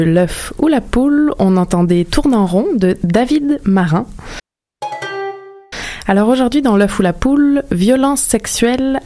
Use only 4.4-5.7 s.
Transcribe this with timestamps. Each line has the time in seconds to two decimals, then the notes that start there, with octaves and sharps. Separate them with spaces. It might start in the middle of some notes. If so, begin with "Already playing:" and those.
4.82 G#5
4.92 E5
5.02 G4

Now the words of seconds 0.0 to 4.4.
l'œuf ou la poule. On entendait Tourne en rond de David Marin.